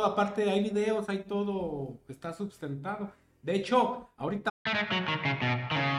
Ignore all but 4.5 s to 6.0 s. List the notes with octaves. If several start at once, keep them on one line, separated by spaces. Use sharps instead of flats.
A3
G#3
F#3
D#3
C#3
B2
D#3
C#3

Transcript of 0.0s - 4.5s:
aparte, hay videos, hay todo, está sustentado. De hecho, ahorita